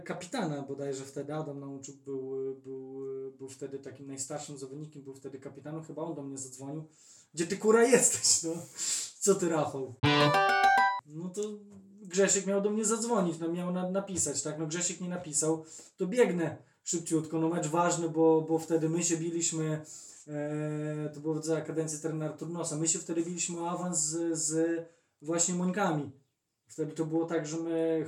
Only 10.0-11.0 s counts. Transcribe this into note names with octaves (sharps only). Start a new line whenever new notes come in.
D3 B4
D5
G4
F#5
G5
B5